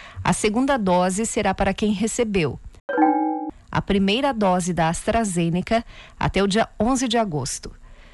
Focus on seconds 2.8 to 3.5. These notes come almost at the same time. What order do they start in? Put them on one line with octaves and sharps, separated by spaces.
C#5 B4 D#4 G5 D4